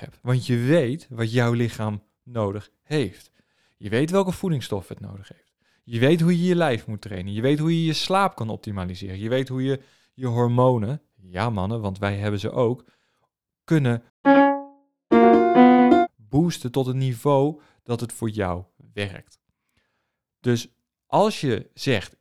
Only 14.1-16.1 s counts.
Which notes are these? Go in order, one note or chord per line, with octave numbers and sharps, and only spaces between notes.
C#4
A#3 F4
F#4
F4
B3
F4